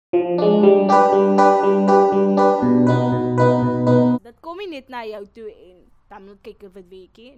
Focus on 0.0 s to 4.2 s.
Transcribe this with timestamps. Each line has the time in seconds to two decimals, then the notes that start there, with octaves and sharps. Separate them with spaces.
0.13 F3
0.38 G#3 D4
0.63 G3
0.89 D4 G4 B4
1.12 G3
1.38 D4 G4 B4
1.63 G3
1.88 D4 G4 B4
2.12 G3
2.37 D4 G4 B4
2.62 B2
2.87 B3 D#4 B4
3.12 B2
3.38 B3 D#4 B4
3.62 B2
3.87 B3 D#4 B4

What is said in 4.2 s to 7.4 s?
That kom nie net na jou toe en dan moet kyk.